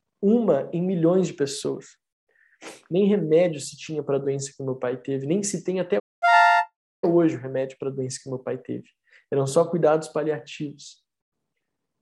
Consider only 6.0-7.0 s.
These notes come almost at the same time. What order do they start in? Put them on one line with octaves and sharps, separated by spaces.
F5 A#5 A5